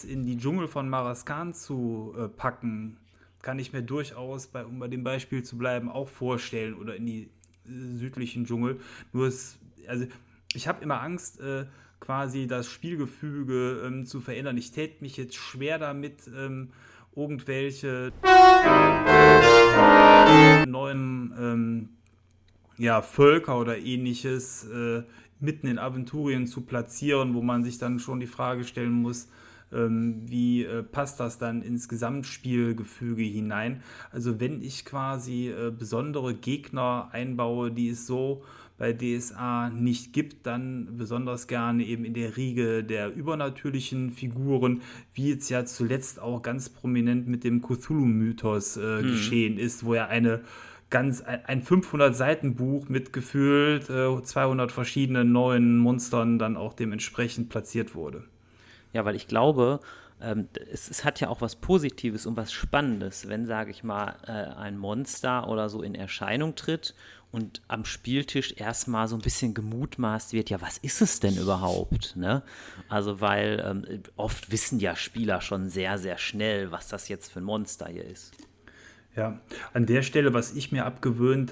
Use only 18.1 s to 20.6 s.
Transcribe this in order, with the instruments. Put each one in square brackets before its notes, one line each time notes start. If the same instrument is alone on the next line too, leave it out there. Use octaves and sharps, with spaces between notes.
[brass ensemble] F4 F#4
G#1 G3 D#4 E4
D#2 A3 F#4 A4 B4 C5
A#2 A#3 F4
G#3 C4 D4 D#4 A#4 B4
D#3 C#4 A4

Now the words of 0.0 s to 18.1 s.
in die Dschungel von Maraskan zu äh, packen, kann ich mir durchaus, bei, um bei dem Beispiel zu bleiben, auch vorstellen. Oder in die äh, südlichen Dschungel. Nur es, also ich habe immer Angst, äh, quasi das Spielgefüge ähm, zu verändern. Ich täte mich jetzt schwer damit, ähm, irgendwelche